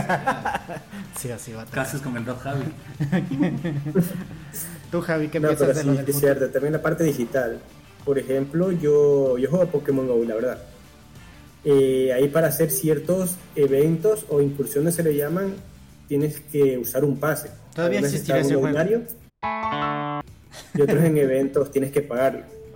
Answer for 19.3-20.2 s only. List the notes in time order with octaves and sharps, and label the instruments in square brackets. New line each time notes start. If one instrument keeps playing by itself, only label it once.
[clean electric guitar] A3 [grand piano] G#5 B5
[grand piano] A5 C#6
[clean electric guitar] D3
[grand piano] C#6 E6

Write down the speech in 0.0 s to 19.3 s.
sí, así va. a Cases con el Javi. Tú, Javi, ¿qué No, piensas pero de sí, lo del es futuro? cierto. También la parte digital. Por ejemplo, yo, yo juego a Pokémon Go, la verdad. Eh, ahí para hacer ciertos eventos o incursiones se le llaman, tienes que usar un pase. Todavía existirá ese juego.